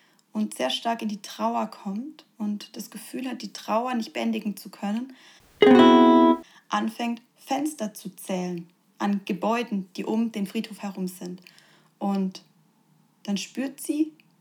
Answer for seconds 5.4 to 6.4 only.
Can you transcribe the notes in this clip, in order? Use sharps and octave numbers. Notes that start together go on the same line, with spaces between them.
B3 C4 E4 F#4 G#4